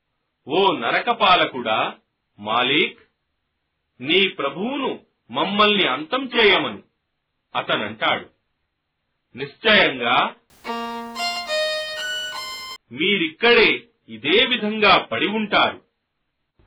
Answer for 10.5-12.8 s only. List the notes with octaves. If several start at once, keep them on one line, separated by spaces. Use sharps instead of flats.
A#3
F5 C6
D#5
F#6
C6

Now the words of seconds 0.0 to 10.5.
ఓ నరకపాలకుడా మాలిక్ నీ ప్రభువును మమ్మల్ని అంతం చేయమని. అతనంటాడు నిశ్చయంగా